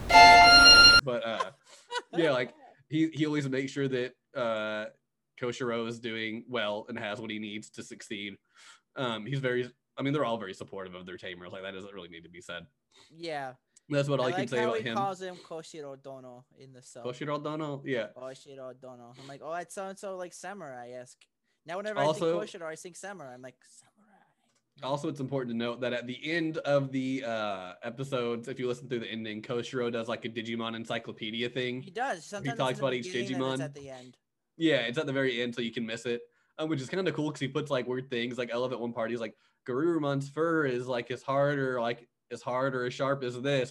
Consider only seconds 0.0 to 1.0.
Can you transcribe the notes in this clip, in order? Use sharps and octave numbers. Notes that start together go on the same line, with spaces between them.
F5 A5
F6